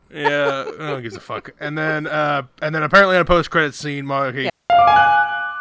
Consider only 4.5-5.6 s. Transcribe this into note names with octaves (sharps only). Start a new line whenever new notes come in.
F5
D6
G#5
F#6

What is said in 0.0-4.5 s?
Yeah, no one gives a fuck. And then, uh, and then apparently in a post credit scene, okay, you Yeah.